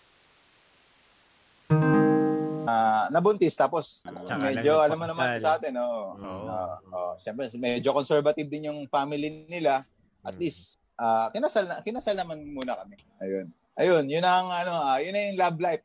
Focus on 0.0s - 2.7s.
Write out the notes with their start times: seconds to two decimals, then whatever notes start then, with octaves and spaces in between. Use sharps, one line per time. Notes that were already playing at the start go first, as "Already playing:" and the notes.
1.70 D#3
1.82 C4
1.93 G#3